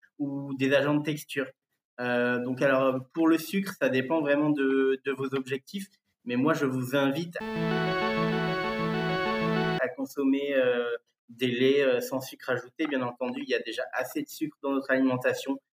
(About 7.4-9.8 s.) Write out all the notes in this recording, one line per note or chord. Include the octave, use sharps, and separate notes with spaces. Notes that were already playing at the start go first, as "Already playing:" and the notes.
A3
E3
F#4
C#5
A3
E3
F#4
C#5
A3
E3
F#4
C#5
A3
E3
F#4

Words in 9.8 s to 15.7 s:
à consommer des laits sans sucre ajouté. Bien entendu, il y a déjà assez de sucre dans notre alimentation